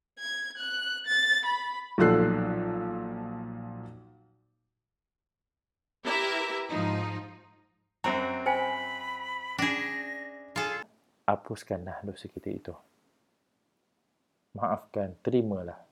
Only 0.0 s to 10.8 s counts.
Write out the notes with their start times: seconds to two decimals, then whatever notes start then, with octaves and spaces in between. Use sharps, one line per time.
0.19 G#6
0.58 F#6
1.07 A6
1.45 B5
1.98 B1 A#2 F3 A4 F#6 C7
6.06 E4 G4 A#4 B4 E5
6.69 G#2 F3 D#4
8.04 F#2 C4 F#4 A#5
8.46 C5 G5 G#5 B5
9.59 C#4 D4 G#4 A#6
10.56 F4 G#4 A4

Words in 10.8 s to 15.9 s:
hapuskanlah dosa kita itu. Maafkan terimalah